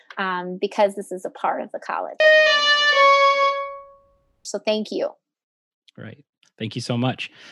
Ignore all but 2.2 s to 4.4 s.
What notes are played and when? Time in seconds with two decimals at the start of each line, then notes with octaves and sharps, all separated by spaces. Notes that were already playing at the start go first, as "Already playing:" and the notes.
Already playing: D#5
2.46 D5
2.94 C#5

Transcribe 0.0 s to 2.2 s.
um, because this is a part of the college.